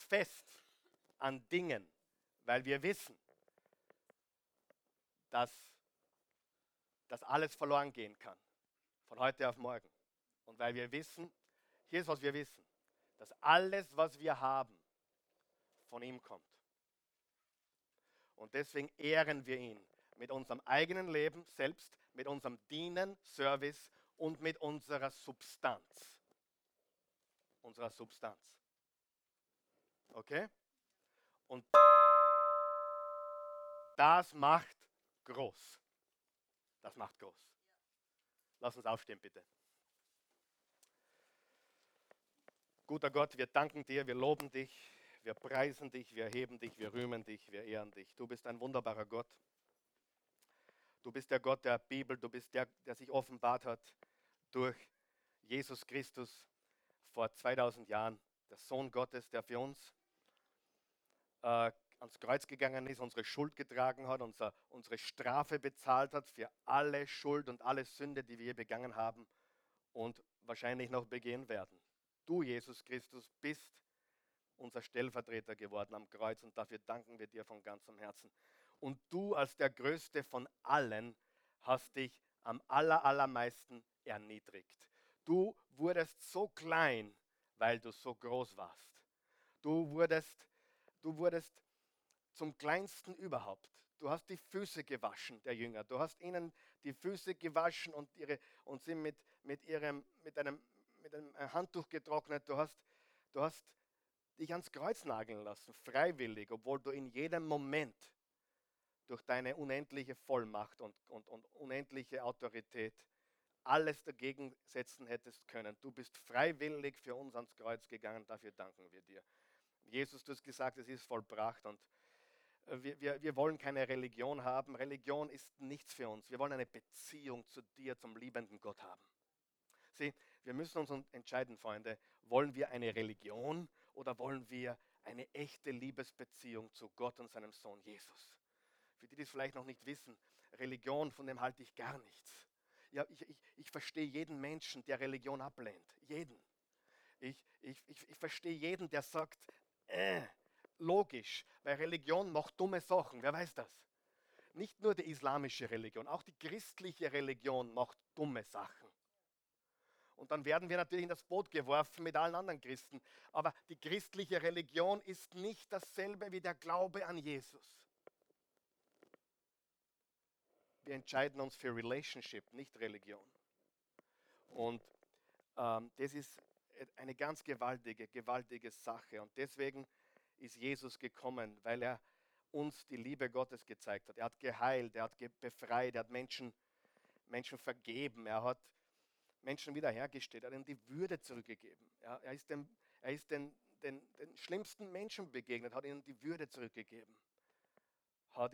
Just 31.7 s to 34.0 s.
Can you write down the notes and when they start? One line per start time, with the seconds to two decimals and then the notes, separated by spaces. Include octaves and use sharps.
31.74 D5 C6 D#6 E6